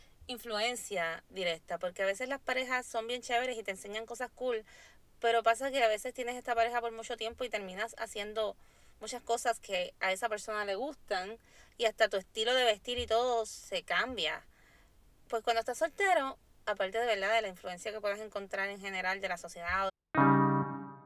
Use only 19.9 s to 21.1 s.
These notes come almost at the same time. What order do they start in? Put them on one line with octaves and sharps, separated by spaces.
D#4 C#3 G3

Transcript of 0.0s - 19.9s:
influencia directa, porque a veces las parejas son bien chéveres y te enseñan cosas cool, pero pasa que a veces tienes esta pareja por mucho tiempo y terminas haciendo muchas cosas que a esa persona le gustan y hasta tu estilo de vestir y todo se cambia. Pues cuando estás soltero, aparte de verdad de la influencia que puedes encontrar en general de la sociedad o